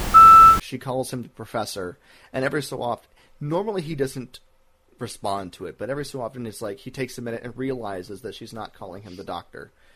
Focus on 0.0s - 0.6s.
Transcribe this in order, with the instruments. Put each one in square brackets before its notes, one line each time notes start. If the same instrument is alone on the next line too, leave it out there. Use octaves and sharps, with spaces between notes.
[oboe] E6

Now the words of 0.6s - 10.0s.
She calls him the professor, and every so often, normally he doesn't respond to it, but every so often it's like he takes a minute and realizes that she's not calling him the doctor,